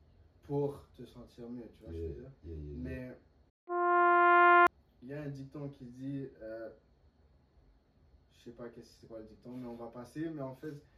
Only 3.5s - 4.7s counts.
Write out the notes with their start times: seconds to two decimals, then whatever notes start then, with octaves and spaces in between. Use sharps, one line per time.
3.70 F4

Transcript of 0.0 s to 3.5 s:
pour te sentir mieux. Tu vois ce que je veux dire? Mais